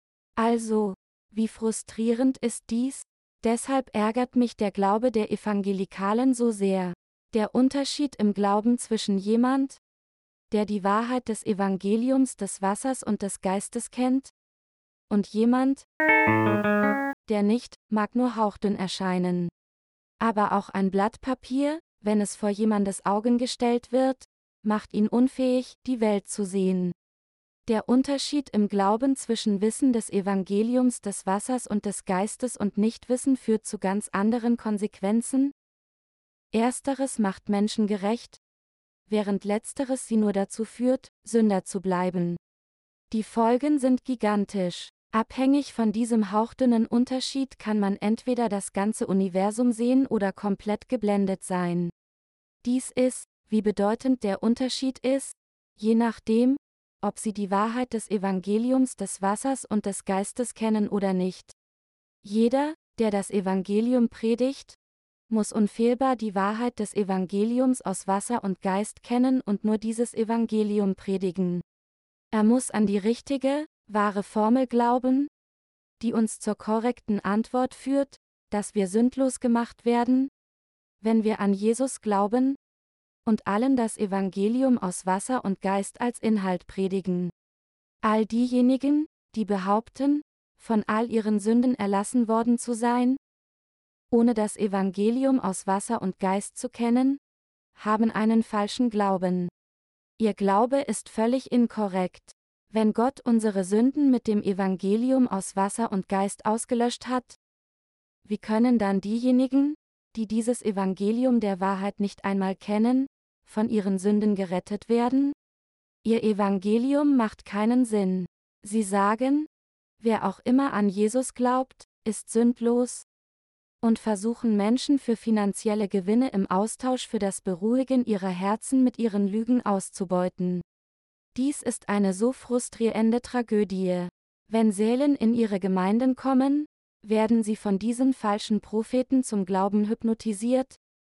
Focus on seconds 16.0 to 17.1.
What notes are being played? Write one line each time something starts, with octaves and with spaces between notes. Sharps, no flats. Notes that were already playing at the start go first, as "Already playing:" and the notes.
Already playing: D#4
A4
A2
G#3
G#3
C#4